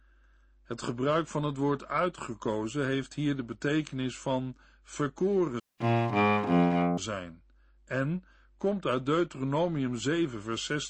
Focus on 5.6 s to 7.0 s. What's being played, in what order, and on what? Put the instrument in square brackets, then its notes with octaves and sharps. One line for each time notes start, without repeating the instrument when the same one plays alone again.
[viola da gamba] A#2
G#2
F2